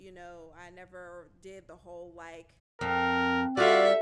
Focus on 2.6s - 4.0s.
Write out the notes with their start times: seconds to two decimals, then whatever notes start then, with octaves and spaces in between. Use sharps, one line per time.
2.81 F2 A#4
3.57 G3 F4 F#4 A4 D5 E5 F5 E6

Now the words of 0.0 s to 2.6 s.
you know, I never did the whole like